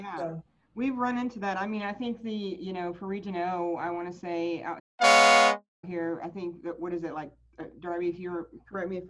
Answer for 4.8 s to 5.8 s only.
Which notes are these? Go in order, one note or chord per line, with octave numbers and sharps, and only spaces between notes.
G#3 B3 C#5 F5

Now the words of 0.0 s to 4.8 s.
yeah. So. We've run into that. I mean, I think the, you know, for Region O, I want to say out